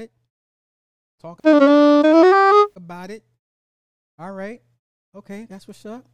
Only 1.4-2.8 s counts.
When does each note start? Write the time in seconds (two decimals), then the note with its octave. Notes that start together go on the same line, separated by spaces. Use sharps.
1.46 D#4
1.53 D4
1.60 C#4
1.67 D4
2.04 D#4
2.13 E4
2.23 F#4
2.33 G4
2.52 G#4